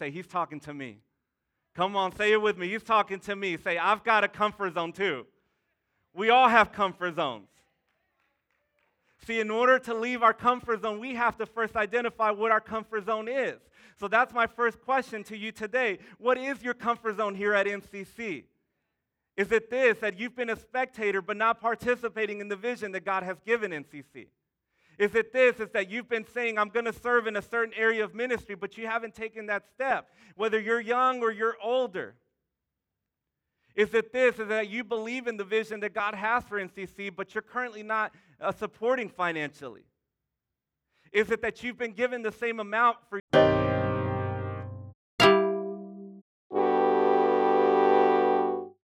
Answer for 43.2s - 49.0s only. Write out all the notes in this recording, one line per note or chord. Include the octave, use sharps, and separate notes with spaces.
B1 G2 D#3 C4 G4 C#5 D#5
G3 E4 F5
G2 B3 F#4 G4 A4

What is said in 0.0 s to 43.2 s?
say, He's talking to me. Come on, say it with me. He's talking to me. Say, I've got a comfort zone too. We all have comfort zones. See, in order to leave our comfort zone, we have to first identify what our comfort zone is. So that's my first question to you today. What is your comfort zone here at NCC? Is it this that you've been a spectator but not participating in the vision that God has given NCC? Is it this? Is that you've been saying, I'm going to serve in a certain area of ministry, but you haven't taken that step, whether you're young or you're older? Is it this? Is that you believe in the vision that God has for NCC, but you're currently not uh, supporting financially? Is it that you've been given the same amount for